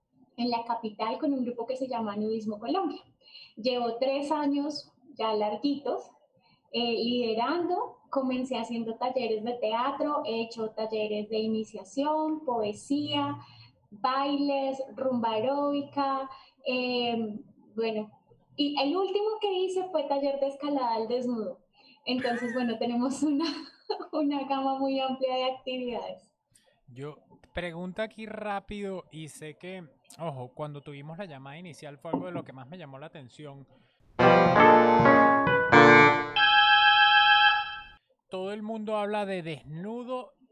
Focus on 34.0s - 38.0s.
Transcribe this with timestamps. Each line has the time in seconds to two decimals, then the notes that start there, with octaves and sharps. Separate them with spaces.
34.19 B2 F3 G3
34.56 A#2 G#3 D4 A4
35.05 G#3 C#4
35.47 B4
35.72 A#2 D3
36.36 G#5 E6 G6